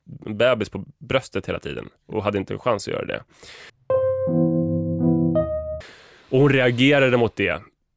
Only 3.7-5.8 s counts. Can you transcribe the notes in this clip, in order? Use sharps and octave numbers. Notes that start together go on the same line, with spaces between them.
G2 C5
E3 B3 E4
G2
E3 B3 E4
D#2 D#5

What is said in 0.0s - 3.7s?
en bebis på bröstet hela tiden och hade inte en chans att göra det.